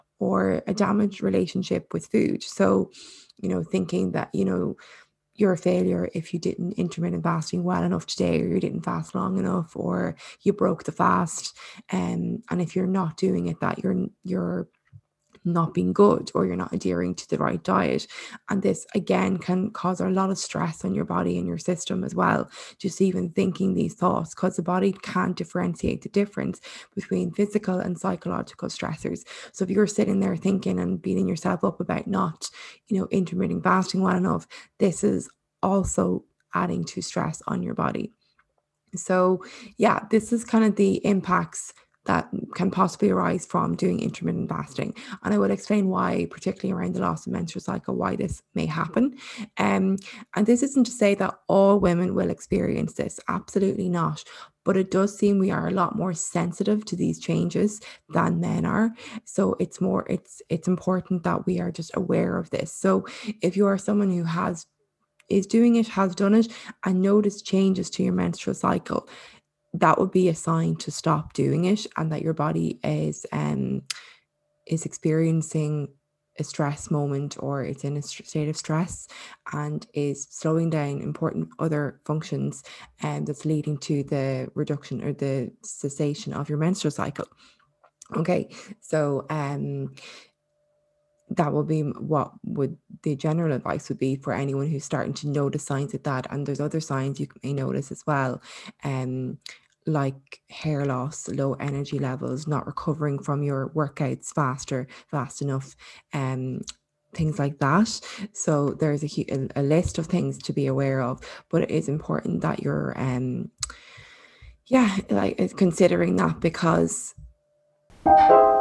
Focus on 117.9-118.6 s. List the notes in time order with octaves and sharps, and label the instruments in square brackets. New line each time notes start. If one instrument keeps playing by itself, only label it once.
[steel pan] D#4 [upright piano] G5
[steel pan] G#4 C5 E5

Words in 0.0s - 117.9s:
or a damaged relationship with food. So you know thinking that you know you're a failure if you didn't intermittent fasting well enough today or you didn't fast long enough or you broke the fast. Um, and if you're not doing it that you're you're not being good or you're not adhering to the right diet. And this again can cause a lot of stress on your body and your system as well. Just even thinking these thoughts, because the body can't differentiate the difference between physical and psychological stressors. So if you're sitting there thinking and beating yourself up about not, you know, intermittent fasting well enough, this is also adding to stress on your body. So, yeah, this is kind of the impacts that can possibly arise from doing intermittent fasting. And I will explain why, particularly around the loss of menstrual cycle, why this may happen. Um, and this isn't to say that all women will experience this, absolutely not. But it does seem we are a lot more sensitive to these changes than men are. So it's more, it's it's important that we are just aware of this. So if you are someone who has is doing it, has done it, and notice changes to your menstrual cycle, that would be a sign to stop doing it and that your body is um is experiencing a stress moment or it's in a state of stress and is slowing down important other functions and um, that's leading to the reduction or the cessation of your menstrual cycle. Okay so um that will be what would the general advice would be for anyone who's starting to notice signs of that and there's other signs you may notice as well um like hair loss low energy levels not recovering from your workouts faster fast enough um things like that. So there's a, a list of things to be aware of but it is important that you're um yeah like considering that because